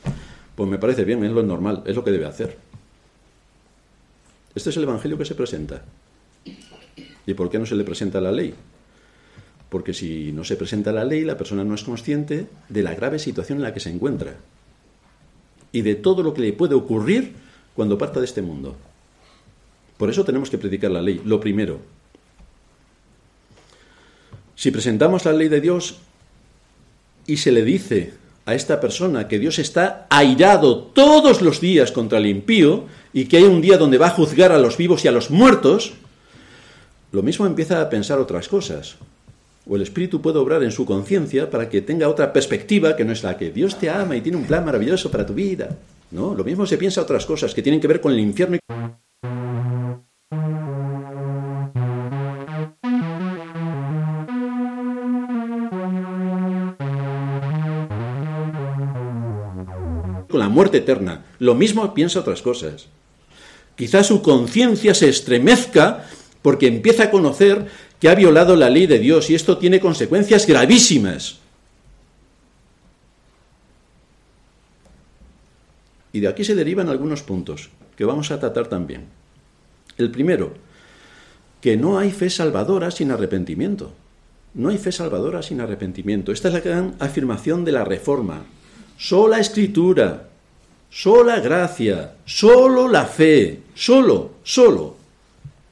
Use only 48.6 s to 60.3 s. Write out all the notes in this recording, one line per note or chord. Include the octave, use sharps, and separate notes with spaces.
A#2
B2
A#2
B2
D#3
C#3
B2
C#3
D#3
B3
E3
F#3
E3
E3
C#3
D#3
B3
B3
A#3
F#3
C#3
C#3
D#3
G#2
A#2
B2
C#3
D#3
D#3
C#3
B2
A#2
G#2
F#2
F#2
E2
F#2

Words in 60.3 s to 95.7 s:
con la muerte eterna. Lo mismo piensa otras cosas. Quizás su conciencia se estremezca porque empieza a conocer que ha violado la ley de Dios y esto tiene consecuencias gravísimas. Y de aquí se derivan algunos puntos que vamos a tratar también. El primero, que no hay fe salvadora sin arrepentimiento. No hay fe salvadora sin arrepentimiento. Esta es la gran afirmación de la Reforma. Sola escritura, sola gracia, solo la fe, solo, solo.